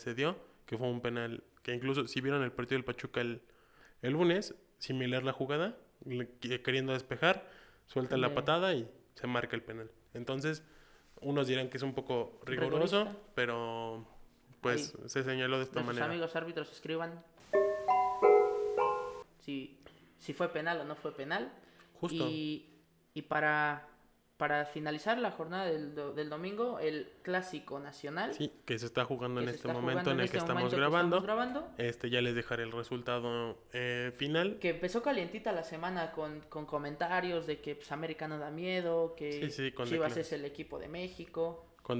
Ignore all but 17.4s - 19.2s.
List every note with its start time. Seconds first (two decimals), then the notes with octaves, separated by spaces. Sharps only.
17.53 G4 D#5
17.88 F#5 B5
18.22 F#4 G#4 A#4 B4 F#5 G#5
18.78 B4 G#5 A#5 C6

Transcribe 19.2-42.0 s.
si, si fue penal o no fue penal. Justo. Y, y para, para finalizar la jornada del, del domingo, el clásico nacional. Sí, que se está jugando en este momento en el este que estamos grabando. estamos grabando, Este ya les dejaré el resultado eh, final. Que empezó calientita la semana con, con comentarios de que pues, América no da miedo, que Sí, sí, Chivas es el equipo de México. con